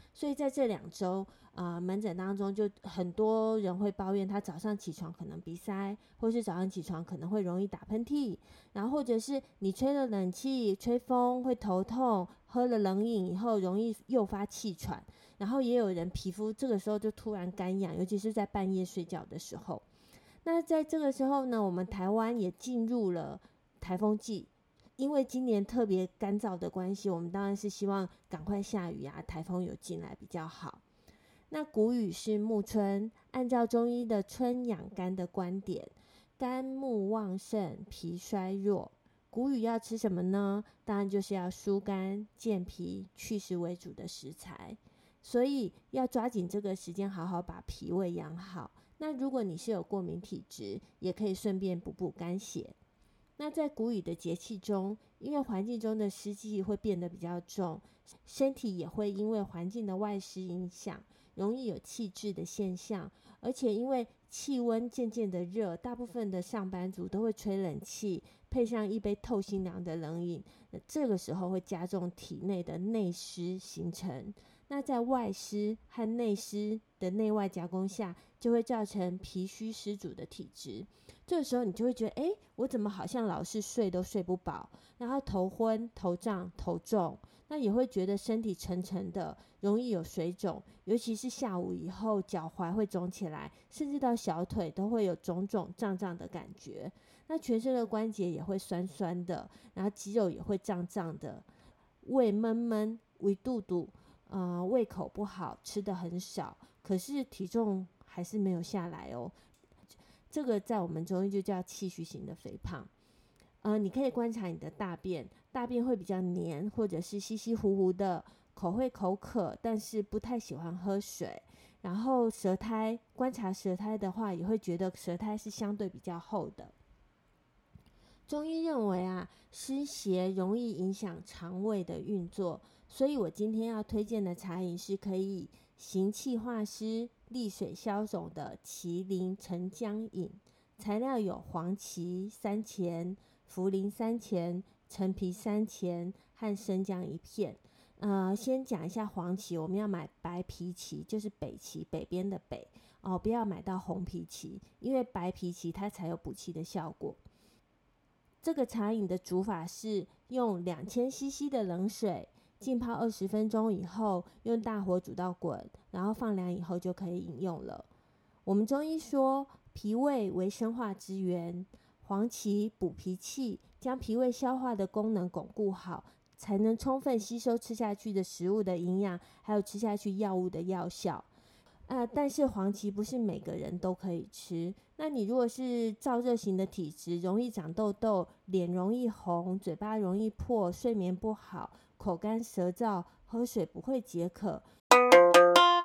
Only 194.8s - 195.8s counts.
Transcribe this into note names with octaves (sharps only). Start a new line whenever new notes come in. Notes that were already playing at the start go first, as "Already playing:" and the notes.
B3
F3
F3
F4